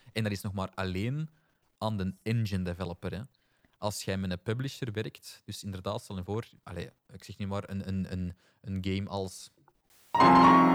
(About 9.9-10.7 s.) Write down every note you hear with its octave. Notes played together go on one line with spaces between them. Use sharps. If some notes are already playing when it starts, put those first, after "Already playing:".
A#5
C2 C3 F3 G#5 C6
C6
A#5 C#6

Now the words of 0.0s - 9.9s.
En dat is nog maar alleen aan de engine developer. Hè. Als jij met een publisher werkt, dus inderdaad, stel je voor, allez, ik zeg niet maar, een, een, een, een game als